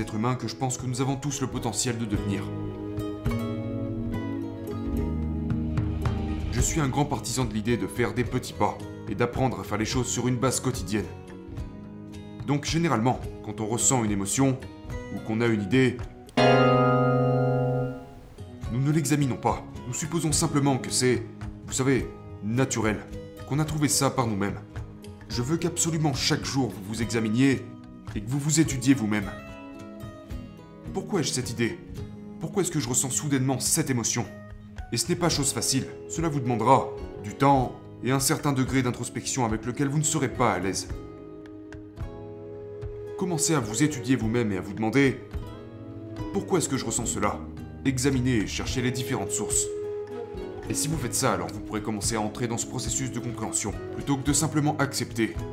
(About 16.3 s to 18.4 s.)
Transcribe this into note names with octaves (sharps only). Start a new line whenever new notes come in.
C3 B3 G#4 D#5 F5 F6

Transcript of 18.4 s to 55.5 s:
nous ne l'examinons pas. Nous supposons simplement que c'est, vous savez, naturel, qu'on a trouvé ça par nous-mêmes. Je veux qu'absolument chaque jour vous vous examiniez et que vous vous étudiez vous-même. Pourquoi ai-je cette idée? Pourquoi est-ce que je ressens soudainement cette émotion? Et ce n'est pas chose facile, cela vous demandera du temps et un certain degré d'introspection avec lequel vous ne serez pas à l'aise. Commencez à vous étudier vous-même et à vous demander pourquoi est-ce que je ressens cela? Examinez et cherchez les différentes sources. Et si vous faites ça, alors vous pourrez commencer à entrer dans ce processus de compréhension, plutôt que de simplement accepter